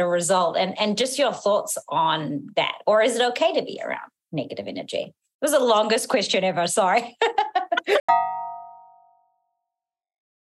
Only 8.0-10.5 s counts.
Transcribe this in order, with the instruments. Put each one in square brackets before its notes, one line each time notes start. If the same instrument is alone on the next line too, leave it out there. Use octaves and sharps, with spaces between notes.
[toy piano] F5 F#5 A#5 D#6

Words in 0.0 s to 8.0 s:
a result and and just your thoughts on that. Or is it okay to be around negative energy? It was the longest question ever sorry.